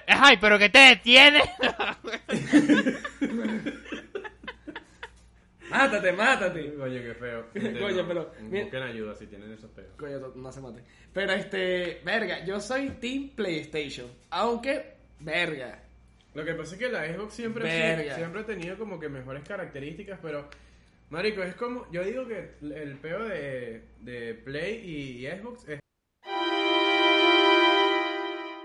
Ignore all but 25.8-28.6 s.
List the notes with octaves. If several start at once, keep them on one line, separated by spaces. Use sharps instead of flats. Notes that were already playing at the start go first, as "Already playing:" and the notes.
E4 F4 G4 D#5 G5 B5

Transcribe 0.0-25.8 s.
Ay, pero que te detiene. Mátate, mátate. Coño, qué feo. Coño, pero- Busquen ayuda si tienen esos peos. Coño, no- no se mate. Pero este, verga, yo soy Team PlayStation. Aunque, verga. Lo que pasa es que la Xbox siempre, Verga. siempre ha tenido como que mejores características, pero Marico, es como, yo digo que el peo de, de Play y, y Xbox es